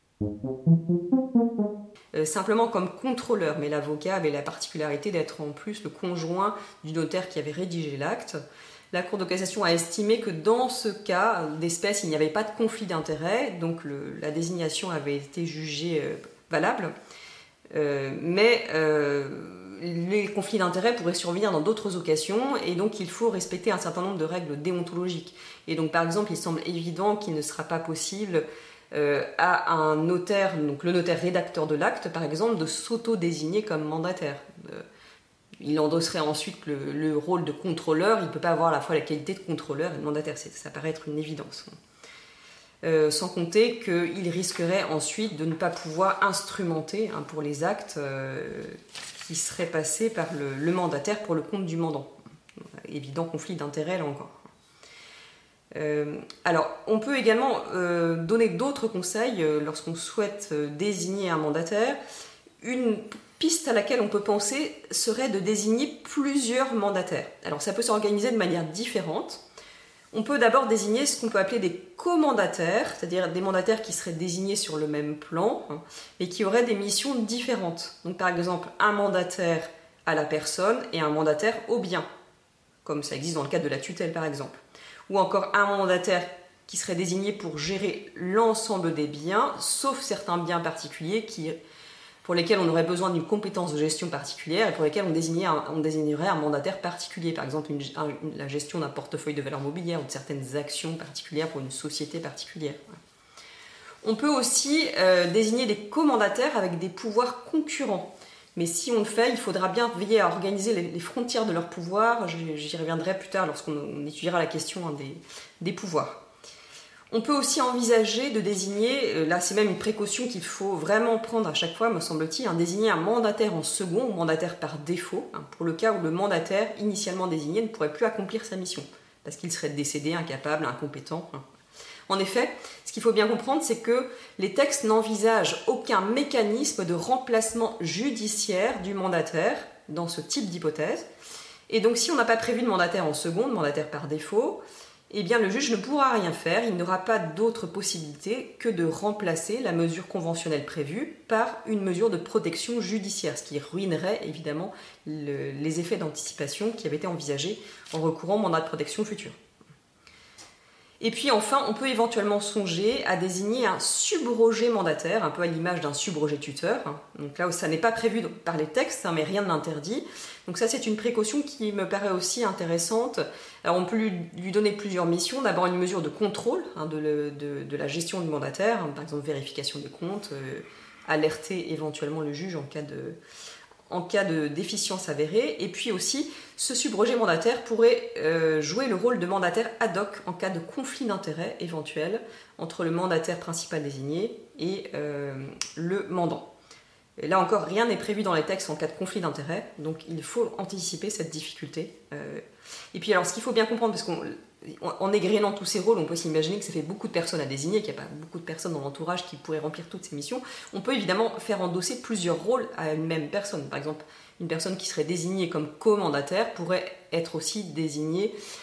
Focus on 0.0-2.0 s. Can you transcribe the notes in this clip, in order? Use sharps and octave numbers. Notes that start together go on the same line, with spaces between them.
G#2
C3
E3
F3
C4
A#3
G#3